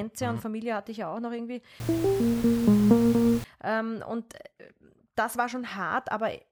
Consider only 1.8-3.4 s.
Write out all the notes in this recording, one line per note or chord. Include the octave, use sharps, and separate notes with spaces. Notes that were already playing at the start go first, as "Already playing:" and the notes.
Already playing: A#2
E4
G4
A#3
A#3
A#2 G#3
A#3
A#3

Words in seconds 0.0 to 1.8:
Grenze und Mhm. Familie hatte ich ja auch noch irgendwie.